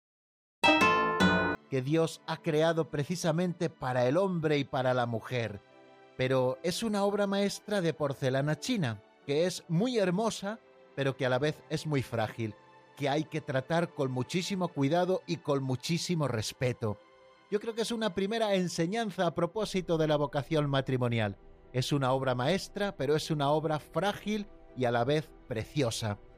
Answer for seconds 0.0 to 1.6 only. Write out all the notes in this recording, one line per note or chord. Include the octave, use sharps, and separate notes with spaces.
D#4 E5 G5 A#5
A1 F4 A4
A#1 F#2 B4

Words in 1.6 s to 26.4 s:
que Dios ha creado precisamente para el hombre y para la mujer. Pero es una obra maestra de porcelana china, que es muy hermosa, pero que a la vez es muy frágil, que hay que tratar con muchísimo cuidado y con muchísimo respeto. Yo creo que es una primera enseñanza a propósito de la vocación matrimonial. Es una obra maestra, pero es una obra frágil y a la vez preciosa.